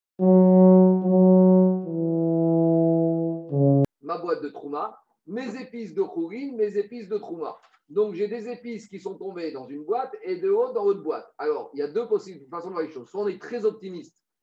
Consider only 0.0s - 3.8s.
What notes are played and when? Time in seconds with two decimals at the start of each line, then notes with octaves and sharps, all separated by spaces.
0.20 F#3
1.03 F#3
1.86 E3
3.52 C#3